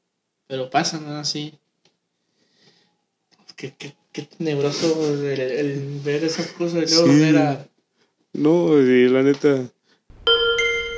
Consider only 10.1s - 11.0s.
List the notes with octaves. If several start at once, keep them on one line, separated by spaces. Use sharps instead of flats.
A#4
C7